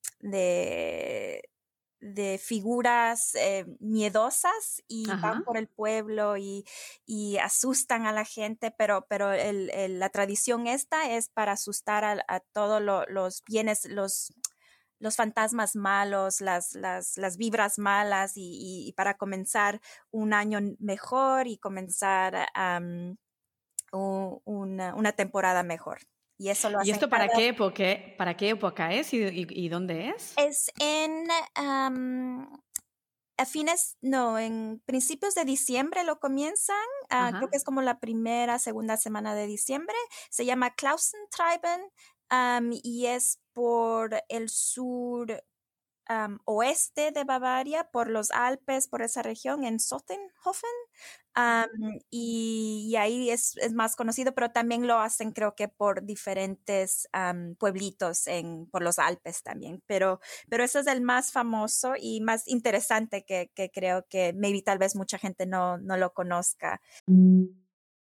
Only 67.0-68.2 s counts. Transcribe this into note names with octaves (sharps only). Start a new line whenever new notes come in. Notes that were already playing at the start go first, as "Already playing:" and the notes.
F#3